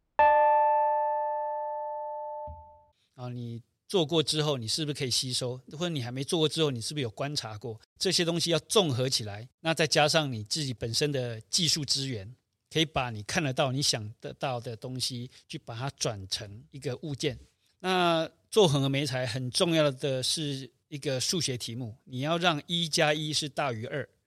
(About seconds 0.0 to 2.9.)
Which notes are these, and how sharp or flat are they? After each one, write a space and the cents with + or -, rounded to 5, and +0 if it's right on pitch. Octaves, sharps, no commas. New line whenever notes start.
D5 +40 A5 +0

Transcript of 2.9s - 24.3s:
啊。你做过之后，你是不是可以吸收？或者你还没做过之后，你是不是有观察过？这些东西要综合起来，那再加上你自己本身的技术资源，可以把你看得到、你想得到的东西，去把它转成一个物件。那做混合媒材很重要的是一个数学题目，你要让一加一是大于二。